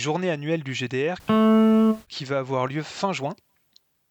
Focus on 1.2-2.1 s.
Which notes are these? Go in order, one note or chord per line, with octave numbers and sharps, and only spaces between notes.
A3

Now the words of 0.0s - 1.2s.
journées annuelles du GDR